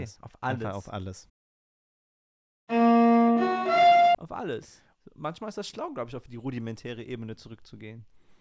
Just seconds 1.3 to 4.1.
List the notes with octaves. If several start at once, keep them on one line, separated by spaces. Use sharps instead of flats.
A#3
F#4
F5